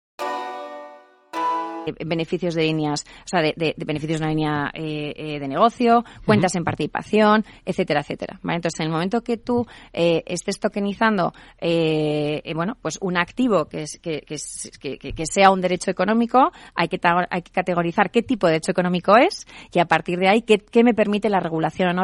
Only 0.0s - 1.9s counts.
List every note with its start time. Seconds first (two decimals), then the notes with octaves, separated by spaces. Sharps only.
0.19 B3 D4 F#4
1.33 E3 A3 E4 B4